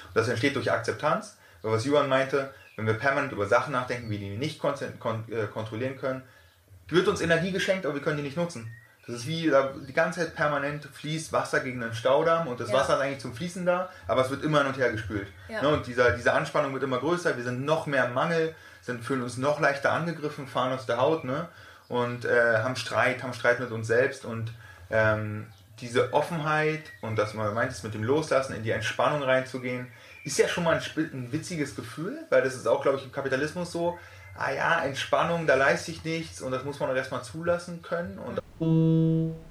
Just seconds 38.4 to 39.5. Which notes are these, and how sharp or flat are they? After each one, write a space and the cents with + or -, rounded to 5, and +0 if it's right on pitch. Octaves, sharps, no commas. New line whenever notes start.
E3 -35